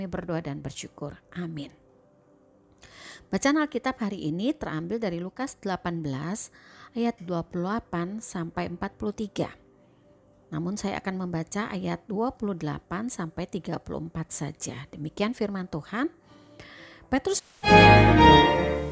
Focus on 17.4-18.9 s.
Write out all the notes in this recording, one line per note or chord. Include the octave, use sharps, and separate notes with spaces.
G#1 G#2 F3 A#3 D#4 G#4 G#5
D2 D3 F3 A#4 A#5